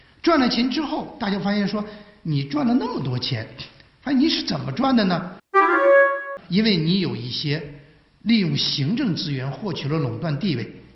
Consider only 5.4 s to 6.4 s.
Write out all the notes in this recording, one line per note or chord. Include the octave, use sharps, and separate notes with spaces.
G4
E4
F4
C#5